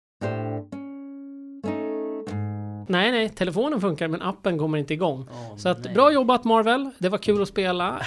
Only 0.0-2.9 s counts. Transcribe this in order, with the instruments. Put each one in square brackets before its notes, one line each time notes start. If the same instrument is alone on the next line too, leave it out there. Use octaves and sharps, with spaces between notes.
[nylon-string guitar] A2 D4 G4 C5
C#4
A3 C#4 D#4
D2 G#2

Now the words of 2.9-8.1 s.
Nej, nej, telefonen funkar men appen kommer inte igång. Åh, Så att nej. bra jobbat Marvel, det var kul att spela.